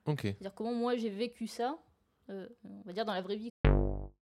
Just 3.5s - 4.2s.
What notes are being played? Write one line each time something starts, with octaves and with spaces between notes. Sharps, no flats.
G1